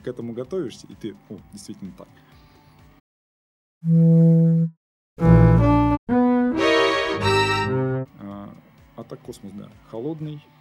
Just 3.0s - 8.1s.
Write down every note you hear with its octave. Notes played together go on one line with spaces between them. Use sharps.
E3
A#1 E3
D4
B3
E4 G4 A#4 C#5 D#5
G#1 G4 A#5 E6
C3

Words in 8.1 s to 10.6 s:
А, так космос, да, холодный,